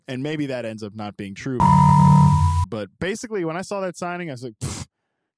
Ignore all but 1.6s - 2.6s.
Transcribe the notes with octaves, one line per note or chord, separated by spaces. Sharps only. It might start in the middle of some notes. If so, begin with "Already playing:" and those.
Already playing: F#2 D3 F#3 A#5 B5
F#2
D3 F#3
F2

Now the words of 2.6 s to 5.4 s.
But basically, when I saw that signing, I was like, "Pfft,